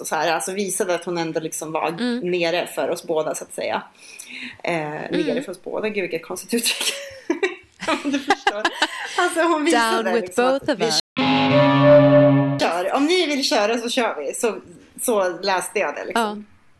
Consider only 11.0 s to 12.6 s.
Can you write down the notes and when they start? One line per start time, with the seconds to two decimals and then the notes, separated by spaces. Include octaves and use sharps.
11.18 C4 G#4
11.50 C#3 D5